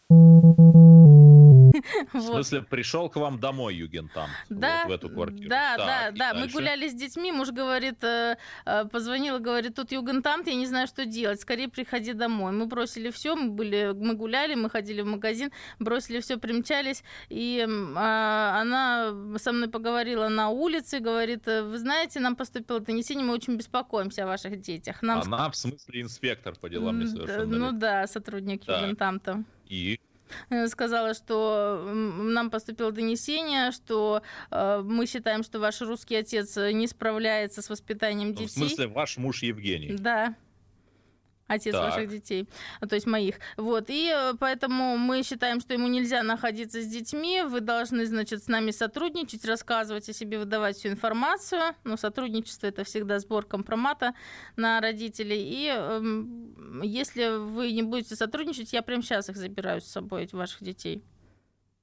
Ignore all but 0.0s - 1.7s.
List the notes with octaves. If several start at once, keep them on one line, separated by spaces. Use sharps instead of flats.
E3
E3
E3
E3
D3
C3